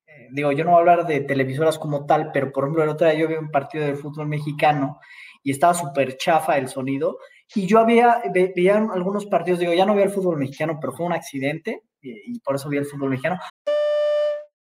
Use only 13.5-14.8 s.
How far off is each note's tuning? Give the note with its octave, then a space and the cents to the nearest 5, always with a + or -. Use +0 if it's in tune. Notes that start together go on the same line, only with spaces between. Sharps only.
D5 +20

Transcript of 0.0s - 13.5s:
digo, yo no voy a hablar de televisoras como tal, pero por ejemplo, el otro día yo vi un partido de fútbol mexicano y estaba súper chafa el sonido. Y yo había, veía algunos partidos, digo, ya no veo el fútbol mexicano, pero fue un accidente y, por eso vi el fútbol mexicano.